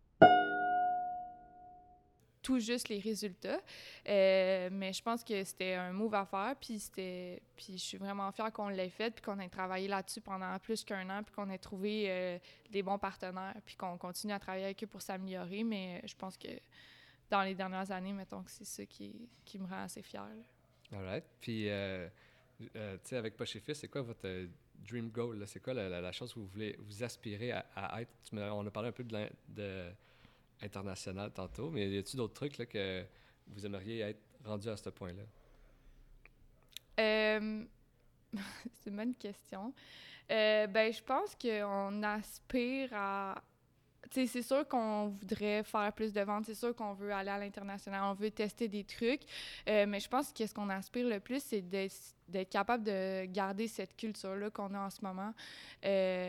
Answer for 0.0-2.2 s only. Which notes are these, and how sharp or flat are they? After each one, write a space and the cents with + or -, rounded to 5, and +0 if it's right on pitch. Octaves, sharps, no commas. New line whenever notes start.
F#5 -45